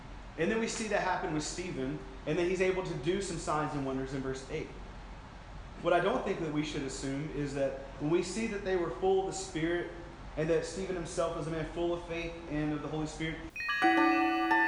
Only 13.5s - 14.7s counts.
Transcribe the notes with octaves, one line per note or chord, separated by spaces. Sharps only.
A#6 D#7
D6 G#6 F#7
E4 F#5 D6 B6
D4
E7
A5